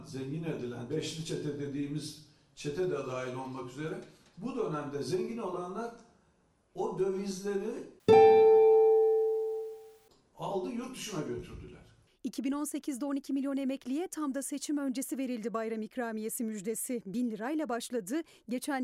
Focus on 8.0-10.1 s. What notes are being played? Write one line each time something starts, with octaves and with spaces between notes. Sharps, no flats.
A4 G5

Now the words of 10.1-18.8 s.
aldı yurt dışına götürdüler. 2018'de 12 milyon emekliye tam da seçim öncesi verildi bayram ikramiyesi müjdesi. 1000 lirayla başladı. Geçen